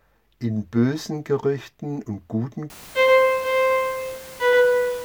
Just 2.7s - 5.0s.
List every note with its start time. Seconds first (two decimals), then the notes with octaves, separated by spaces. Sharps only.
2.96 C5
3.44 C5
4.41 B4